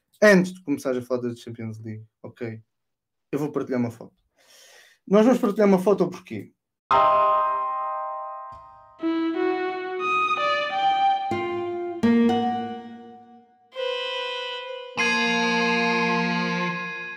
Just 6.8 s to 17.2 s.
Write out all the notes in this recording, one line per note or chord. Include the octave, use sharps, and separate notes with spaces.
D#5 E5 G5 A#5 C6 D#6
E4
F#4
D#6
D5
G5
F4
A#3
F#5
B4 C5
F3 A#3 G#6 C7 D#7